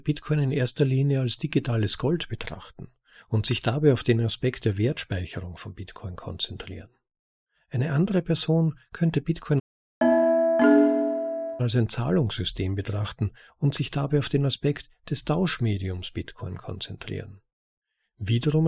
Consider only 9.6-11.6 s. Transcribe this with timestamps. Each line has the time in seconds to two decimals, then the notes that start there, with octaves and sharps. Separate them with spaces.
10.01 B3 E4
10.59 B3 D4 G#4